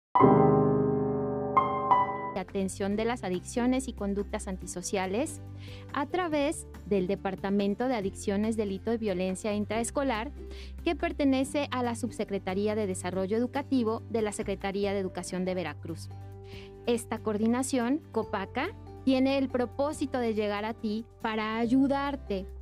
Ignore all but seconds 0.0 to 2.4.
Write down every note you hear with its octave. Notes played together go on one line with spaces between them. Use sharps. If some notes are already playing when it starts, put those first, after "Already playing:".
B5
E2 C3 D#3 G#3 C6
C6
B5